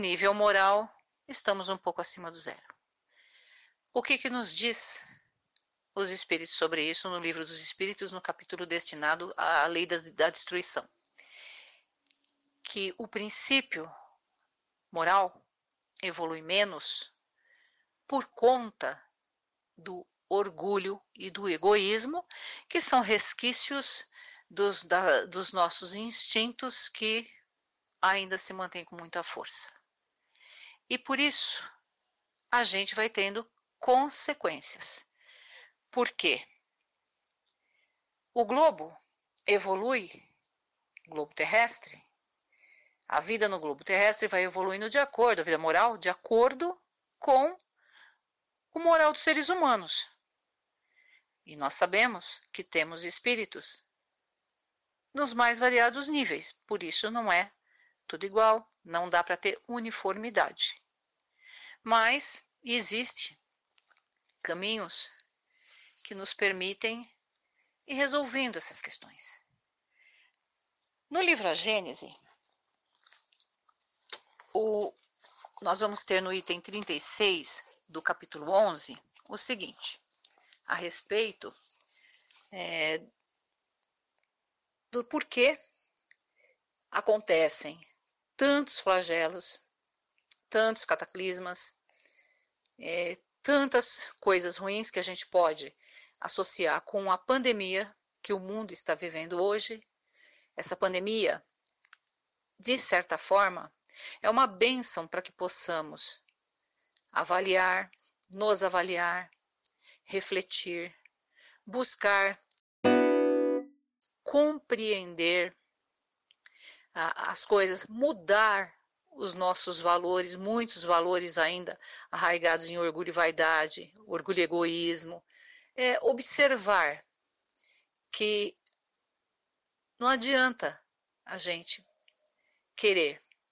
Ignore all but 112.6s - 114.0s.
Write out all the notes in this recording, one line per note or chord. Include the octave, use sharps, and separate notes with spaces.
B3 D4 E4 F#4